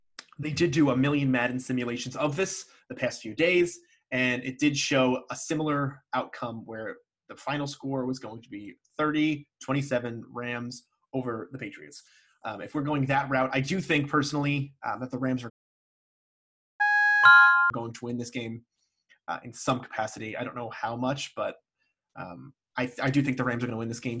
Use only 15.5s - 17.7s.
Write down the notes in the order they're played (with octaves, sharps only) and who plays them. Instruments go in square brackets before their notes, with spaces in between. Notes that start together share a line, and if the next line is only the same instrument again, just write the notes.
[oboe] G#5
[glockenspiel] C6 F6